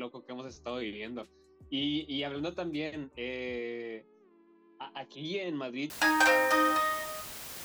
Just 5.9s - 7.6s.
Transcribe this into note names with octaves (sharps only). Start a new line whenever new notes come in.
D#4 G#5
G5
C4 F5
D#4 D#5
D#4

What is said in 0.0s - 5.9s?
loco que hemos estado viviendo. Y, y hablando también, eh, a- aquí en Madrid